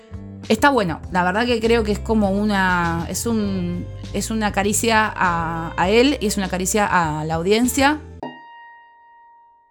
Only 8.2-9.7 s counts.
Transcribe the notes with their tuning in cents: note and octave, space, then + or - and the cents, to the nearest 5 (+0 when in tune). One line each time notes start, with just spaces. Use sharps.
A#5 +10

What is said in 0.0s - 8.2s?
Está bueno, la verdad que creo que es como una. Es, un, es una caricia a, a él y es una caricia a la audiencia